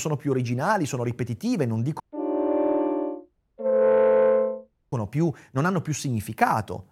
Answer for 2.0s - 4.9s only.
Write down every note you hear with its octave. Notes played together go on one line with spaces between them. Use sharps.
D4 D#4 F4 G4 C#5 D5
A3 A4 B4 C5